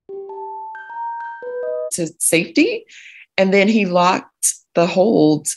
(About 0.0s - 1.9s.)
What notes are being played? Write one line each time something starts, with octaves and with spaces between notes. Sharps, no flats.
G4
A5
G6
A#5
G6
B4
D#5